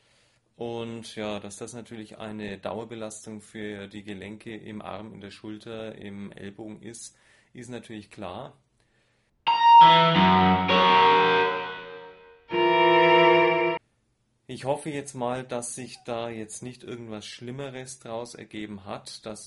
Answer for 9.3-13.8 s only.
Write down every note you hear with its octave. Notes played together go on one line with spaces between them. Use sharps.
A#5
E3
F#2
A#4 C#5
E3 F4 A#4